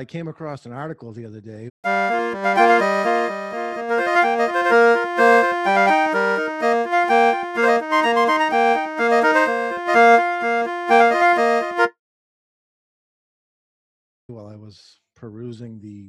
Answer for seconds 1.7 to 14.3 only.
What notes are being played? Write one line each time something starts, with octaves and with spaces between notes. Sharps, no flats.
G3 F5
A#3 F4
G3
F5
A#3 F4 G5
F5
G3 D#5
A#3 F4
G3
A#3 F4
A#3
A#4
F4 C5
D#5
F5
A#3 G5
D#5
F4
C5
C5
A#3 A#4
F4
A#3 C5
F4
G3 G5
F5
D#4 G5
G3 A#4
D#4
A#3 D#5
F4
F5
A#3 G5
F4
A#3 F5
C5
D#5
D#4
C6
A#3 A#5
C6
D#4 C6
A#5
A#3 G5
D#4
A#3 F5
D#5
D#4 A#4
C5
A#3
F4
D#5
A#3 F5
F4
A#3
F4
A#3 G5
F5
F4 D#5
F5
A#3 D#5
F4
A#4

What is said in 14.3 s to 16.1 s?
while I was perusing the